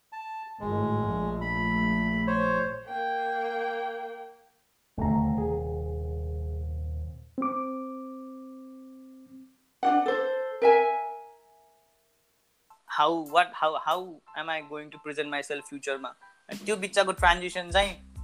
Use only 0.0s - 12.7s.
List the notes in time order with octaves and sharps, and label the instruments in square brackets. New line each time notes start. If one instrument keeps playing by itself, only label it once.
[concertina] A5
[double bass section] G#1 A2 [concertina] G#3
[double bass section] A#1 A3
[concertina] B5
C5 C#5
[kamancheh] A#3 G5
[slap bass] D#1 C3 [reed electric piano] D2 A3 A#5
[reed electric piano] G#4
C4 D6
[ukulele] D4 F#4 F#5
A4 C5
A#4 E5 G#5